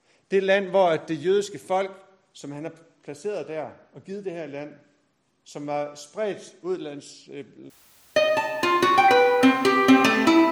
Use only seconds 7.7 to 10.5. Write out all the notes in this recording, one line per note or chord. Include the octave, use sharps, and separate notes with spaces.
D#5
A5
F4
F#4
G5
B4
C4
G4
C4
A3
E4